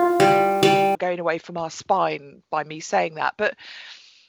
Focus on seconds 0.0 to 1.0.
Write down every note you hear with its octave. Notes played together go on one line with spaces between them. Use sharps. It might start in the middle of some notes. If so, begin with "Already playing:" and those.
Already playing: F4
G3
G3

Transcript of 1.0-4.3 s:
going away from our spine by me saying that, but